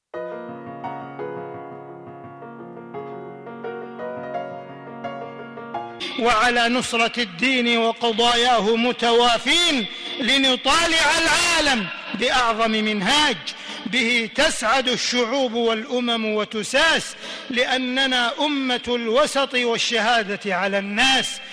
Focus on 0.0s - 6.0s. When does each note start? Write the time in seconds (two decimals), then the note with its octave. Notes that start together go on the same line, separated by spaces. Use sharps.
0.14 F3 B4 D#5
0.31 A#3
0.48 C#3
0.66 C#3
0.84 C#3 F#5 A#5
1.02 C#3
1.19 F3 G#4 B4
1.36 C#3
1.54 C#3
1.72 C#3
1.89 F3
2.07 C#3
2.24 C#3
2.42 A#3
2.59 F3
2.77 A#3
2.94 C#3 G#4
3.12 F#3
3.28 F#3
3.46 A#3
3.64 A#3 F#4 A#4
3.82 A#3
3.99 F#3 B4 D#5
4.16 C#3
4.23 D#5
4.34 F#3 C#5 F5
4.51 C#3
4.69 C#3
4.87 A#3
5.04 C#3 C#5 F5
5.21 A#3
5.39 A#3
5.57 A#3
5.74 A#2 F5 G#5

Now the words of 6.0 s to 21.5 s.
وعلى نصرة الدين وقضاياه متوافين لنطالع العالم بأعظم منهاج به تسعد الشعوب والأمم وتساس لأننا أمة الوسط والشهادة على الناس